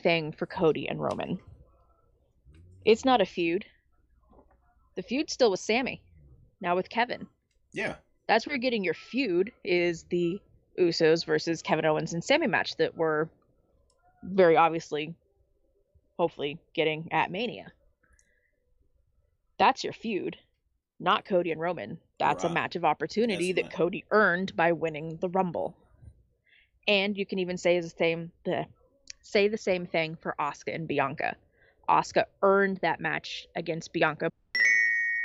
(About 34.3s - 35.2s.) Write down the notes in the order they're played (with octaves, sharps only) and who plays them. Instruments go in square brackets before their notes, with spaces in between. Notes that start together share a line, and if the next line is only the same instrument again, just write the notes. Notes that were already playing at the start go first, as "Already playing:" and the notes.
[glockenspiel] B6
A#6
C#7